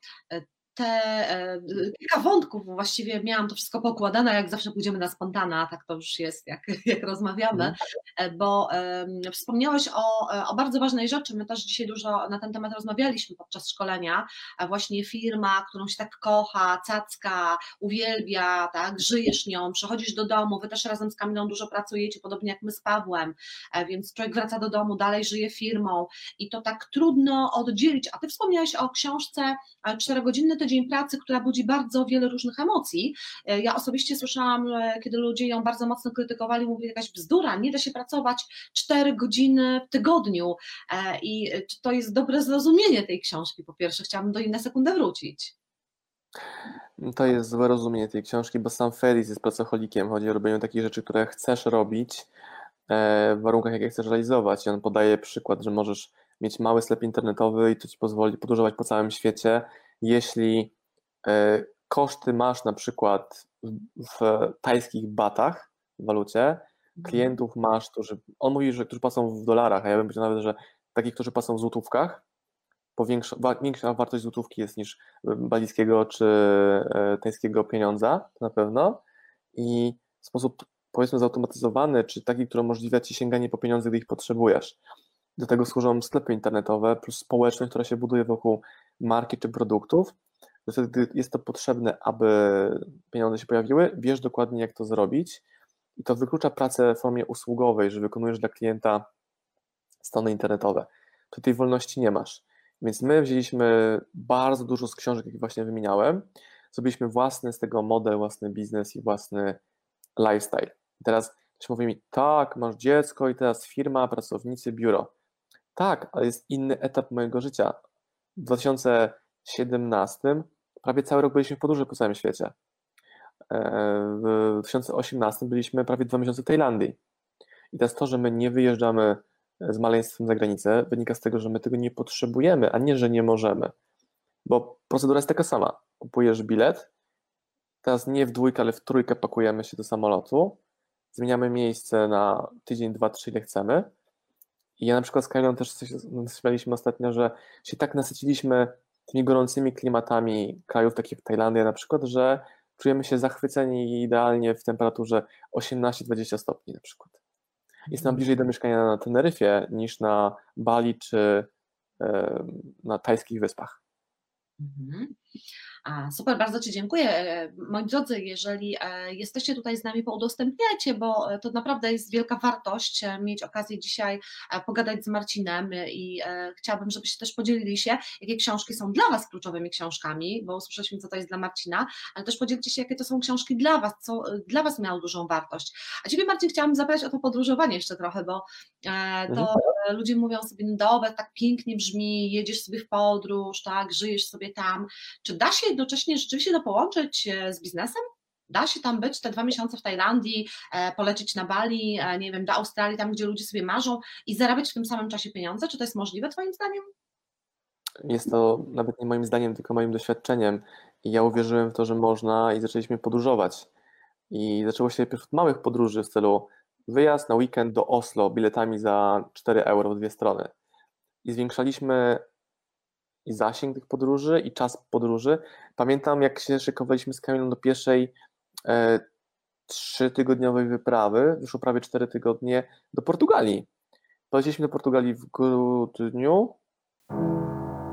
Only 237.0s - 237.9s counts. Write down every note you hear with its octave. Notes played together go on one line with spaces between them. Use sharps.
E1 E2 C#3 E3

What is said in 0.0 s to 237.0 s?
Okay te e, kilka wątków, właściwie miałam to wszystko pokładane, jak zawsze pójdziemy na spontana, tak to już jest, jak, jak rozmawiamy, mm. bo um, wspomniałeś o, e, o bardzo ważnej rzeczy, my też dzisiaj dużo na ten temat rozmawialiśmy podczas szkolenia, właśnie firma, którą się tak kocha, cacka, uwielbia, tak, żyjesz nią, przechodzisz do domu, wy też razem z Kamilą dużo pracujecie, podobnie jak my z Pawłem, więc człowiek wraca do domu, dalej żyje firmą. I to tak trudno oddzielić, a ty wspomniałeś o książce czterogodzinny tydzień pracy, która budzi bardzo wiele różnych emocji. E, ja osobiście słyszałam, e, kiedy ludzie ją bardzo mocno krytykowali, mówili, jakaś bzdura, nie da się pracować 4 godziny w tygodniu. E, I czy to jest dobre zrozumienie tej książki? Po pierwsze, chciałabym do niej na sekundę wrócić. To jest złe rozumienie tej książki, bo sam Ferris jest pracocholikiem. Chodzi o robienie takich rzeczy, które chcesz robić w warunkach, jakie chcesz realizować. I on podaje przykład, że możesz mieć mały sklep internetowy i to ci pozwoli podróżować po całym świecie, jeśli e, koszty masz na przykład w tajskich batach, w walucie, mhm. klientów masz, którzy, on mówi, że którzy płacą w dolarach, a ja bym powiedział nawet, że takich, którzy płacą w złotówkach, bo większa, większa wartość złotówki jest niż balickiego czy e, tajskiego pieniądza, to na pewno, i w sposób powiedzmy zautomatyzowany, czy taki, który umożliwia Ci sięganie po pieniądze, gdy ich potrzebujesz. Do tego służą sklepy internetowe plus społeczność, która się buduje wokół marki czy produktów. Wtedy jest to potrzebne, aby pieniądze się pojawiły, wiesz dokładnie, jak to zrobić. I to wyklucza pracę w formie usługowej, że wykonujesz dla klienta strony internetowe. Tu tej wolności nie masz. Więc my wzięliśmy bardzo dużo z książek, jakie właśnie wymieniałem. Zrobiliśmy własny z tego model, własny biznes i własny lifestyle. I teraz ktoś mówi mi, tak, masz dziecko i teraz firma, pracownicy, biuro. Tak, ale jest inny etap mojego życia. W 2017 prawie cały rok byliśmy w podróży po całym świecie. E, w 2018 byliśmy prawie dwa miesiące w Tajlandii. I teraz to, że my nie wyjeżdżamy z maleństwem za granicę, wynika z tego, że my tego nie potrzebujemy, a nie, że nie możemy. Bo procedura jest taka sama. Kupujesz bilet, teraz nie w dwójkę, ale w trójkę pakujemy się do samolotu, zmieniamy miejsce na tydzień, dwa, trzy, ile chcemy i ja na przykład z Kylą też śmialiśmy ostatnio, że się tak nasyciliśmy tymi gorącymi klimatami krajów takich jak Tajlandia na przykład, że czujemy się zachwyceni idealnie w temperaturze 18-20 stopni na przykład. Jest nam bliżej do mieszkania na Teneryfie niż na Bali czy na tajskich wyspach. Mhm. Super, bardzo Ci dziękuję. E, moi drodzy, jeżeli e, jesteście tutaj z nami, poudostępniajcie, bo e, to naprawdę jest wielka wartość mieć okazję dzisiaj pogadać z Marcinem i chciałabym, żebyście też podzielili się, jakie książki są dla Was kluczowymi książkami, bo usłyszeliśmy, co to jest dla Marcina, ale też podzielcie się, jakie to są książki dla Was, co dla Was miało dużą wartość. A Ciebie, Marcin, chciałam zapytać o to podróżowanie jeszcze trochę, bo to mhm. Ludzie mówią sobie, no dobra, tak pięknie brzmi, jedziesz sobie w podróż, tak, żyjesz sobie tam. Czy da się jednocześnie rzeczywiście to połączyć e, z biznesem? Da się tam być te dwa miesiące w Tajlandii, e, polecieć na Bali, e, nie wiem, do Australii, tam gdzie ludzie sobie marzą i zarabiać w tym samym czasie pieniądze? Czy to jest możliwe Twoim zdaniem? Jest to nawet nie moim zdaniem, tylko moim doświadczeniem. I ja uwierzyłem w to, że można i zaczęliśmy podróżować. I zaczęło się najpierw od małych podróży w celu wyjazd na weekend do Oslo biletami za 4 euro w dwie strony. I zwiększaliśmy i zasięg tych podróży, i czas podróży. Pamiętam, jak się szykowaliśmy z Kamilą do pierwszej e, trzytygodniowej wyprawy, wyszło prawie cztery tygodnie, do Portugalii. Poleciliśmy do Portugalii w grudniu,